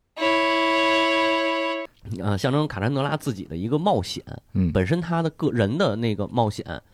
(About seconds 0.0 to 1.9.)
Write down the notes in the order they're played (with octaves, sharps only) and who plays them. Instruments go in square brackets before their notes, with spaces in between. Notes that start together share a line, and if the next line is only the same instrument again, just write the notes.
[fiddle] E4 C#5